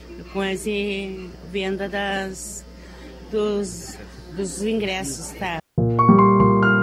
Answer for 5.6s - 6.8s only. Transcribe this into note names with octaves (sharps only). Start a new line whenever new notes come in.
A#2
C#6
G3
C6
A#2 C6
F6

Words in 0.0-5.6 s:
com essa venda das, dos dos ingressos, tá?